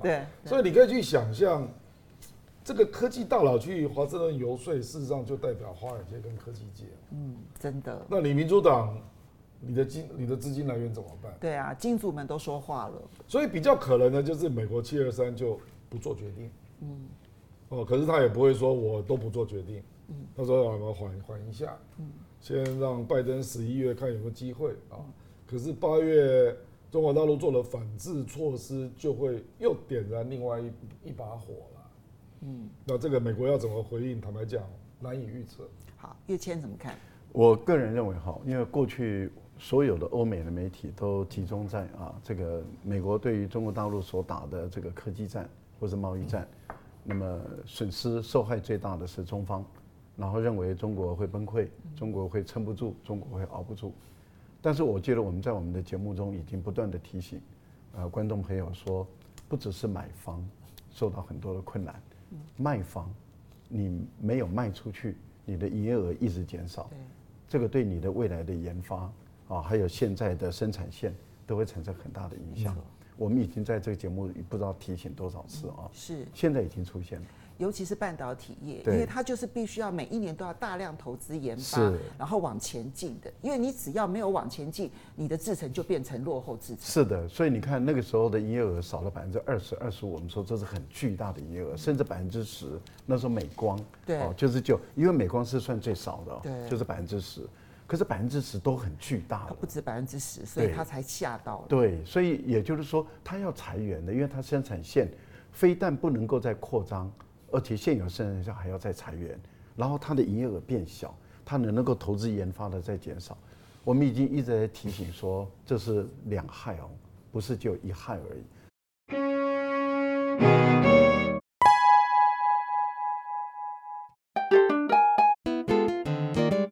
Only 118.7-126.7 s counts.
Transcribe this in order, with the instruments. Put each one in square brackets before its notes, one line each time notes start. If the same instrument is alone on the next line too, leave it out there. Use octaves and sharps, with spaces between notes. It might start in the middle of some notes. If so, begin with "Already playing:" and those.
[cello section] C#4
B2 D#3 B3 G#4
D#2 G3 C#5
[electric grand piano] G#5 B5
[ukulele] G5
G4 A4 C5
D4
A#4 G#5
G#5
[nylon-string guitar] B3 E4
G#3 B3 F4 G4 A4
F4
D3 D#3 C4
D#3 A#3 F4 D5
G3 G#3 D5